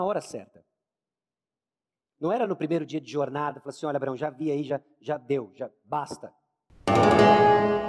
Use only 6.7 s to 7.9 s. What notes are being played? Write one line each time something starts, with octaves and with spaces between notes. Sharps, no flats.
G2
E2
G#3
E2
G#3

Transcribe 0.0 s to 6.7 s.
hora certa. Não era no primeiro dia de jornada, falou assim: olha, Abraão, já vi aí, já, já deu, já basta.